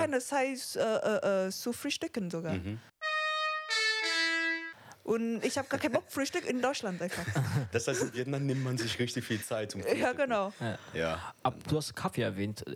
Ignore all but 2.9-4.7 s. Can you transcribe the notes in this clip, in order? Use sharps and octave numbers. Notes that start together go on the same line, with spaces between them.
D#5
A4
E4